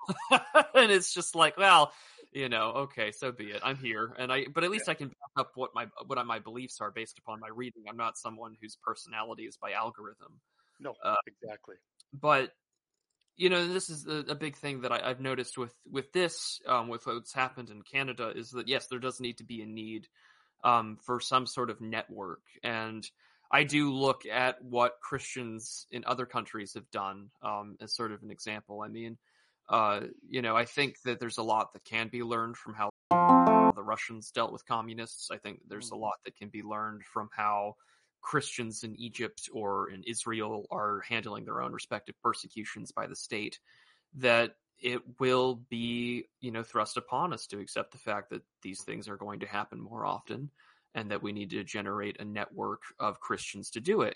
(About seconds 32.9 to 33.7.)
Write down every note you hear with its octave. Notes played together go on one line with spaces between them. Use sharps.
F3
C4
A3